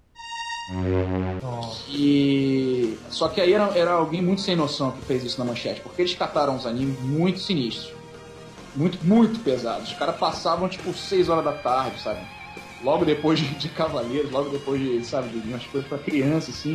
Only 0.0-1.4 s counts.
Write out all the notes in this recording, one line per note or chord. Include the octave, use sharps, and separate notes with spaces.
A#5
F#2
F#2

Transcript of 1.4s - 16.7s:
E. Só que aí era, era alguém muito sem noção que fez isso na manchete, porque eles cataram uns animes muito sinistros. Muito, muito pesados. Os caras passavam tipo 6 horas da tarde, sabe? Logo depois de, de Cavaleiros, logo depois de, sabe, de umas coisas pra criança, assim,